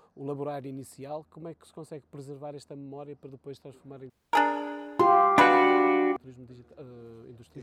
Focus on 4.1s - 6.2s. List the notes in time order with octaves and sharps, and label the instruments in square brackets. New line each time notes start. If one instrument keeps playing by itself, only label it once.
[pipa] D4 G#4 A#4
[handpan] F4 G4 [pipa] C6
[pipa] G3 G#3 B4 [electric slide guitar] D4 F#4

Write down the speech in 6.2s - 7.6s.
turismo digital, uh, industrial?